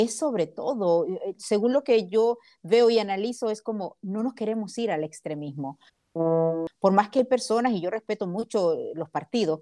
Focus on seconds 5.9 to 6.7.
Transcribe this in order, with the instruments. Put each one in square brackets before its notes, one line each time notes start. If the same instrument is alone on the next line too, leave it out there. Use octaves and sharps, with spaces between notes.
[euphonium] E3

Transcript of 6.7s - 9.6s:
Por más que hay personas, y yo respeto mucho eh, los partidos,